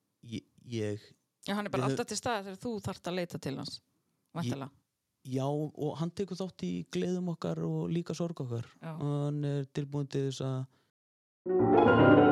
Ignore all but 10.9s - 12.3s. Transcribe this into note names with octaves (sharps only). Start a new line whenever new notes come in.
F#3 F#4
A#1 F#3 G4
F4 A4 A#4 F5 G#5
A1 F2 B4 C6 F6
D3 F#3 G3 C4 D4 D#4
A4 B4 F#5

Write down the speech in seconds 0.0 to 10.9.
ég, Já, hann er bara alltaf til staða þegar þú þarft að leita til hans Væntalega já, og hann tekur þátt í gleðum okkar og líka sorg okkar Já. og hann er tilbúin til þess að